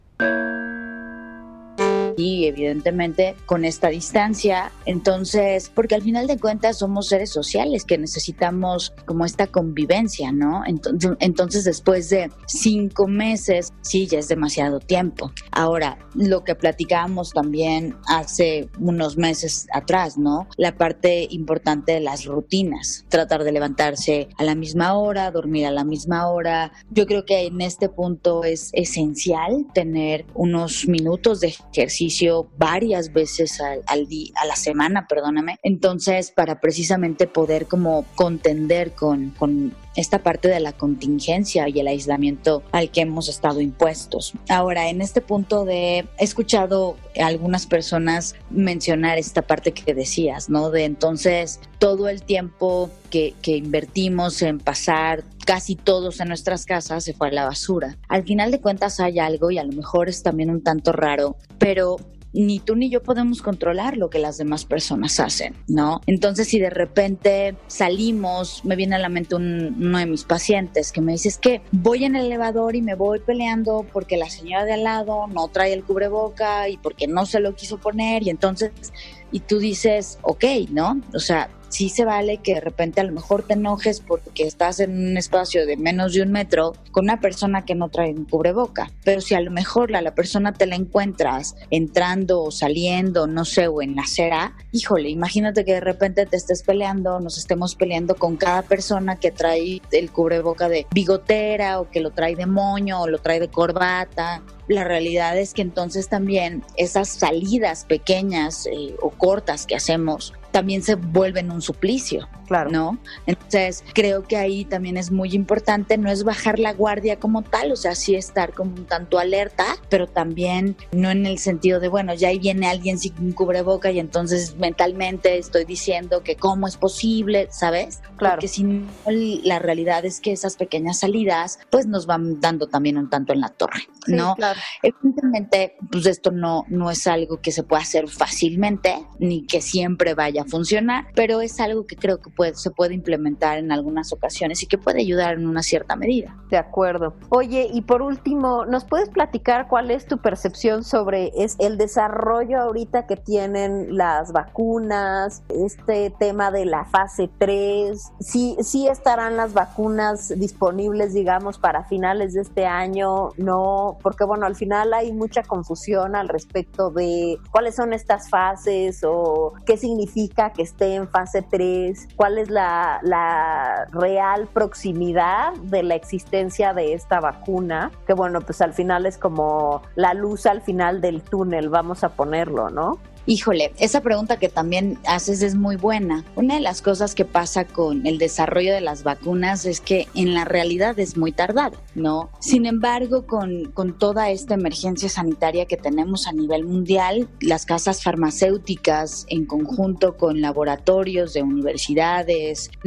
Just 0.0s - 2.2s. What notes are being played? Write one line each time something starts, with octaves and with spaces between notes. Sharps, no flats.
A#3 E4 C#5 G6 G#6
G3 A4